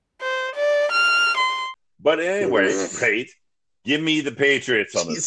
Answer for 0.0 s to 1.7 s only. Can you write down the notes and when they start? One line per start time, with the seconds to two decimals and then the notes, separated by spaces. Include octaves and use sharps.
0.22 C5
0.56 D5
0.92 F6
1.37 C6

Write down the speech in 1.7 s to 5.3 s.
But anyway, Pate, give me the Patriots on this.